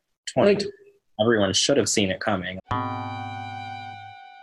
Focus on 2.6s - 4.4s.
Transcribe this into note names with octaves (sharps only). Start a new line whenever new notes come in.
G#2 B2 C4 F#5 G5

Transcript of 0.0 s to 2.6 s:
20, like, everyone should have seen it coming.